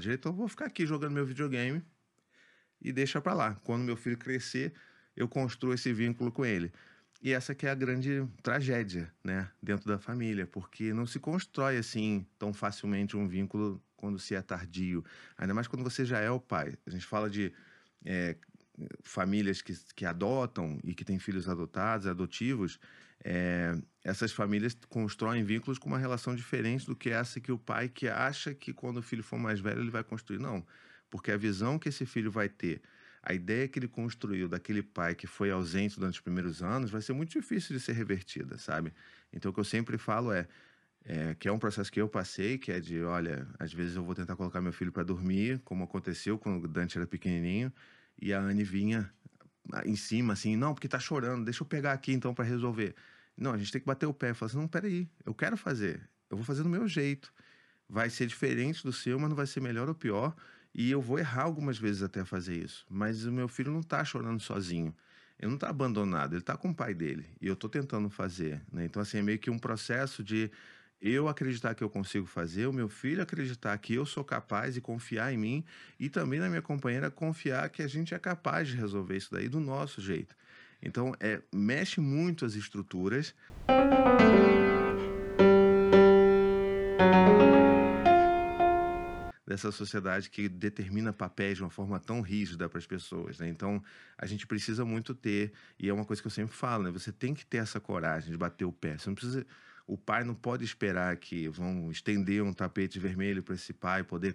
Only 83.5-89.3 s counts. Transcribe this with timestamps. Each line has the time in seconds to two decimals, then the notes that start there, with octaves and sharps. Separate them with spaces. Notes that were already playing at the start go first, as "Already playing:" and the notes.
83.69 C4
83.78 C#4
83.92 C4
84.06 B3
84.19 A3
84.33 G3
85.39 G3
85.93 G3
86.99 F#3
87.13 F#3
87.26 G#3
87.40 C#4
87.53 C#4
88.06 F4
88.60 F4